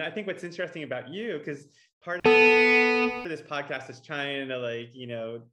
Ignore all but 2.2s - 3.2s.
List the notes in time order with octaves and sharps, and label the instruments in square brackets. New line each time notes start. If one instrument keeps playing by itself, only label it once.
[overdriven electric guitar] B3 [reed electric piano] A4